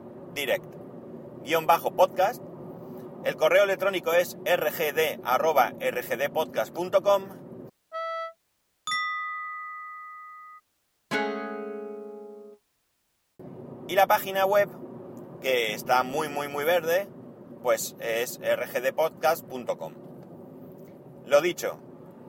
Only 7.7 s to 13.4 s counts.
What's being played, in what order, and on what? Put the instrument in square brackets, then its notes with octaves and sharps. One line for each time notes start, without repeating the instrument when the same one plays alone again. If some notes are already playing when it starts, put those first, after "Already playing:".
[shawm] E5
[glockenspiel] D#6 B6
[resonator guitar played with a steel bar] G#3 A3 C#4 G#4 A4 F#5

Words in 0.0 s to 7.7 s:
Direct guion bajo podcast. El correo electrónico es rgd.rgdpodcast.com